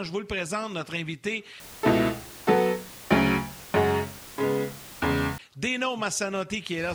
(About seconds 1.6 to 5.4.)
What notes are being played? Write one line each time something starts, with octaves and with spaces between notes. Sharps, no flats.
C#2 B2 A3 E4 A4
F#3 B3 F#4 A4
D2 C#3 F#3 C#4
F#2 C#3 G#3 C#4 F#4
C#3 G#3 B3
E2 C#3 G#3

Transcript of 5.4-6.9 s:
Dino Massanotti, qui est là.